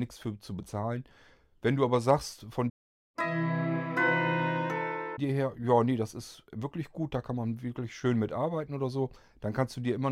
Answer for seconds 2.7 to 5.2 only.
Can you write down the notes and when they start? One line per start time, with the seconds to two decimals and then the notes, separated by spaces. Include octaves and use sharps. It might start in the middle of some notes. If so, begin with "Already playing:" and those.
3.18 C3 E3 E4 D#5
3.96 D#4 F4 B4 C5
4.70 A4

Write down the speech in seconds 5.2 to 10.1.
dir her, ja, nee, das ist wirklich gut, da kann man wirklich schön mitarbeiten oder so, dann kannst du dir immer